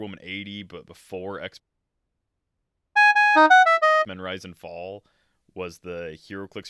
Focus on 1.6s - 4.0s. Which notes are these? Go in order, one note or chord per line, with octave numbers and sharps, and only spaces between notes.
G#5
G#5
D#4
F#5
E5
D#5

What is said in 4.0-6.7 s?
Men Rise and Fall was the HeroClix